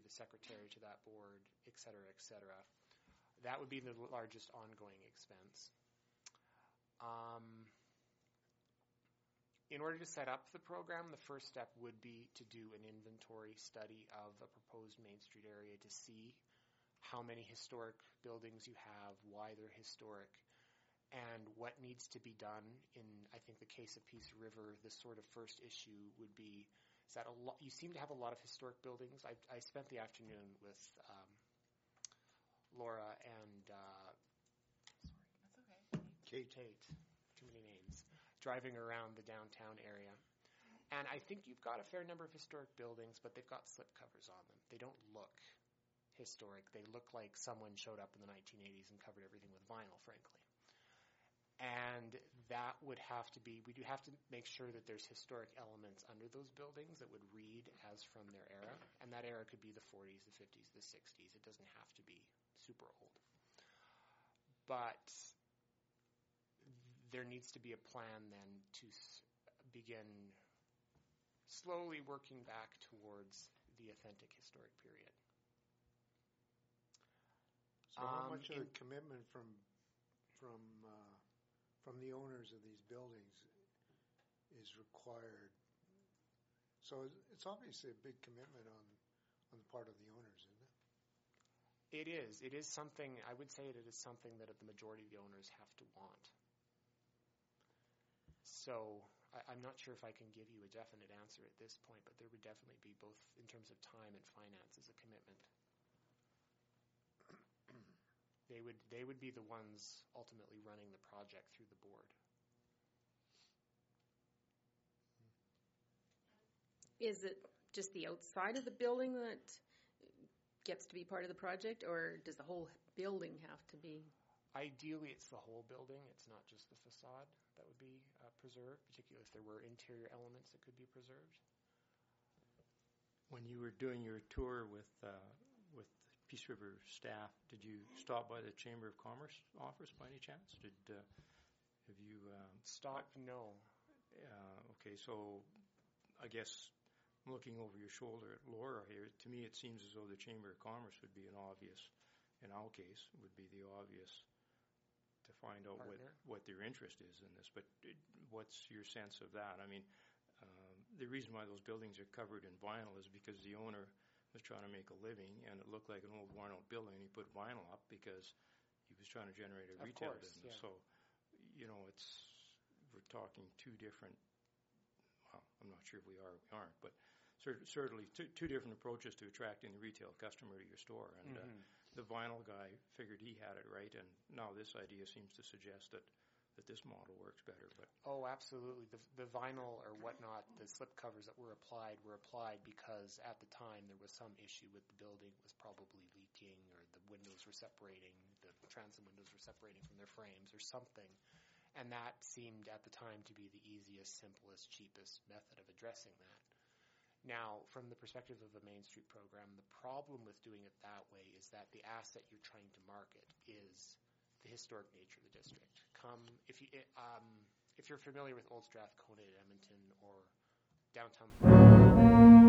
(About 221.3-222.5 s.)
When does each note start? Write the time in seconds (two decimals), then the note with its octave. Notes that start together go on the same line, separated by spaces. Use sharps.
221.43 A1 D2 A#2 F#3
221.99 A#3